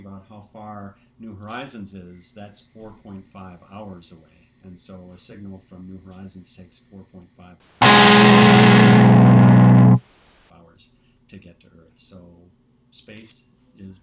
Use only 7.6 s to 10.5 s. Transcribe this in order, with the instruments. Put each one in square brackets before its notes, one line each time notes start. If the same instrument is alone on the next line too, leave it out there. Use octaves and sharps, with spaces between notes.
[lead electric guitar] B1 G#3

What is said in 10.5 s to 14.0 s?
hours to get to Earth. So space is